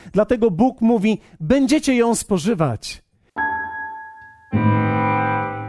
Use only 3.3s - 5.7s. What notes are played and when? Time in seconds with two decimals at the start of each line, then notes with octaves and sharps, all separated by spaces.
3.36 A5 G#6
4.52 A1 D#3 G3 B3 C4